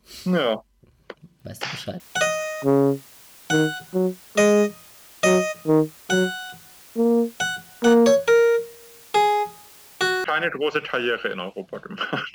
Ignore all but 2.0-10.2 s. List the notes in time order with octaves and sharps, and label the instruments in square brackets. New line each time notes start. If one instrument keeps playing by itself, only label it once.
[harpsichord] F#5
D#5
[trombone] C#3
[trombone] D#3 [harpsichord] F#5
[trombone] F#3
[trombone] G#3 [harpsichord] D#5
[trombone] F#3 [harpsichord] D#5
[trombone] D#3
[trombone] F#3 [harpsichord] F#5
[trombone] A#3
[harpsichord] F#5
[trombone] A#3 [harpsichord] F#5
[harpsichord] C#5
A#4
G#4
F#4